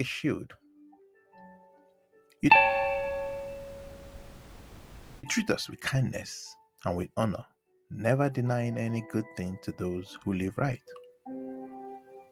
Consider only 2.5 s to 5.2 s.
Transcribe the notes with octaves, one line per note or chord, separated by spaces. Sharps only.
C#5 G5 A5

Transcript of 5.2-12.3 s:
treat us with kindness and with honor, never denying any good thing to those who live right.